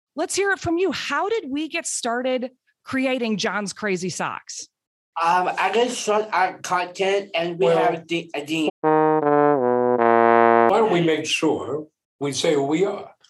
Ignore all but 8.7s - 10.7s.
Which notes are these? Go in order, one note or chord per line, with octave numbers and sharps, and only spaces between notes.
D#3
D3
B2
A#2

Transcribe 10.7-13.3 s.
Why don't we make sure we say who we are?